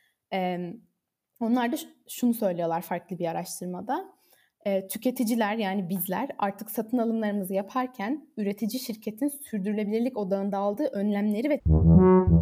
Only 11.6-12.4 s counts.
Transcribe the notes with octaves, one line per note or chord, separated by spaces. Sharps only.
D#2
E2
F#3
E2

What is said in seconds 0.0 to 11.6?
E, onlar da şunu söylüyorlar farklı bir araştırmada. E, tüketiciler yani bizler artık satın alımlarımızı yaparken üretici şirketin sürdürülebilirlik odağında aldığı önlemleri ve